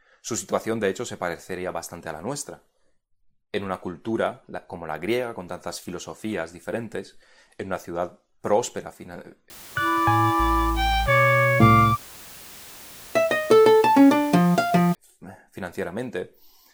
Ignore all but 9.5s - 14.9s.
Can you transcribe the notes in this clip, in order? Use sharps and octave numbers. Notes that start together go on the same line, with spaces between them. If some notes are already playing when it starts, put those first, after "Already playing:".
E4 D5 F#6
A2 G#5
A1
G5
B2 C#5 D5
C2 A2 F5 D6
E5
D#5
A4
A4
A5
C#4
D4
F3
F5
F3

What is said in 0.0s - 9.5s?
Su situación, de hecho, se parecería bastante a la nuestra. En una cultura como la griega, con tantas filosofías diferentes, en una ciudad próspera